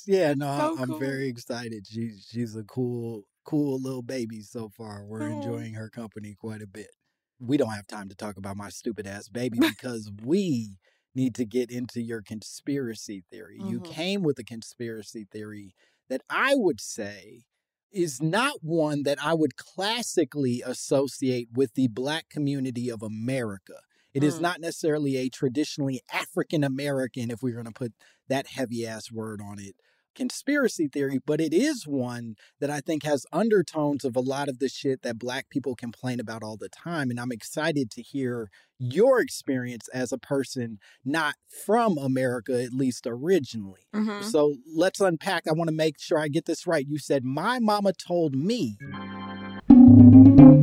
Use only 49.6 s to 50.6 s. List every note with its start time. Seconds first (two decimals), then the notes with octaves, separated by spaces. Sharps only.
49.70 B3 C#4
49.87 G#2
49.99 B3
50.13 C4
50.25 C#4
50.38 D3 C4 D4